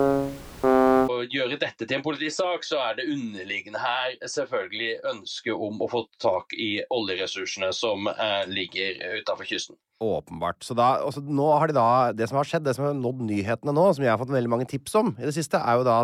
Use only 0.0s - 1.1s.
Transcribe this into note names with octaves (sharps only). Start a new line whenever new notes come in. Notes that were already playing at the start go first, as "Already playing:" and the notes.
Already playing: C#3
C3